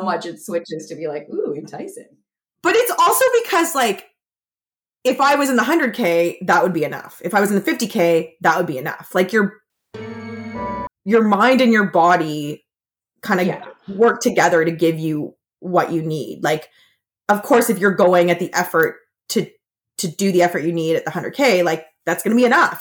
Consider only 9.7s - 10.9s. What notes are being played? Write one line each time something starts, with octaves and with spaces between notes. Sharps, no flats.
G#2 A3 A#3 C#7
B1 G3 B4 D5 B5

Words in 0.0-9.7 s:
much it switches to be like, ooh, enticing. But it's also because like if I was in the 100k, that would be enough. If I was in the 50k, that would be enough. Like your